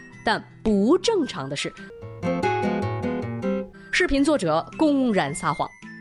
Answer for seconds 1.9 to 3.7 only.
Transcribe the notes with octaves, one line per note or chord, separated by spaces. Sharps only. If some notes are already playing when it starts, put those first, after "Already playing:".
Already playing: A#4
A2
F3 A3 C4
A2 F#4 G#4
F3 G#3 B3
A2
F3 G#3 B3
A#2
G3 C4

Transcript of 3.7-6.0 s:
视频作者公然撒谎。